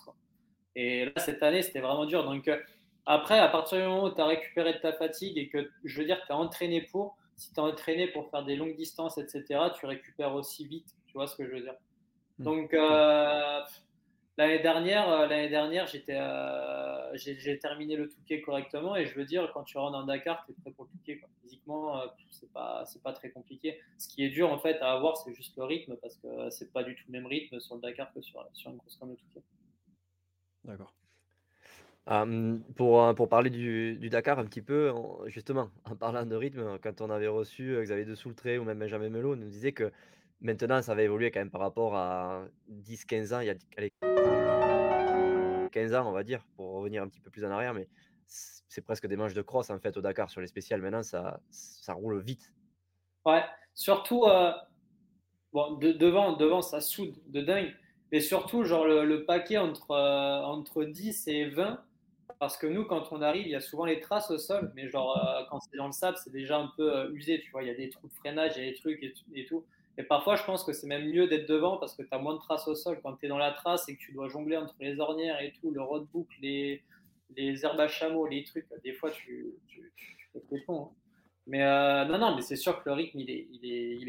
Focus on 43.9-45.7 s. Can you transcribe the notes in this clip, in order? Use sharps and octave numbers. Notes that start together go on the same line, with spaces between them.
F#3 D#5
D5
A#1
D#5
F#3 D#5
A5
F#3 G5
F#3 F#5
G5
F#5
F#2
F#2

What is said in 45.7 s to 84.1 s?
15 ans, on va dire, pour revenir un petit peu plus en arrière, mais c'est presque des manches de cross en fait au Dakar sur les spéciales. Maintenant, ça, ça roule vite. Ouais, surtout, euh, bon, devant, devant, ça soude de dingue, mais surtout, genre le, paquet entre, euh, entre 10 et 20, parce que nous, quand on arrive, il y a souvent les traces au sol, mais genre euh, quand c'est dans le sable, c'est déjà un peu usé, tu vois, il y a des trous de freinage, il y a des trucs et tout. Et parfois, je pense que c'est même mieux d'être devant parce que tu as moins de traces au sol. Quand tu es dans la trace et que tu dois jongler entre les ornières et tout, le roadbook, les, les herbes à chameau, les trucs, des fois, tu, tu, tu hein. Mais euh, non, non, mais c'est sûr que le rythme, il est, il, est, il